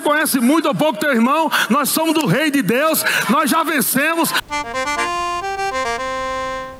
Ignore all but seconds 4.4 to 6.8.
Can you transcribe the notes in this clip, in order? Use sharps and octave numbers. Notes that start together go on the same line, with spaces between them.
D4
A#3
C4
D4
A#3 D4 F4
G4
G4
C4
A#3
C4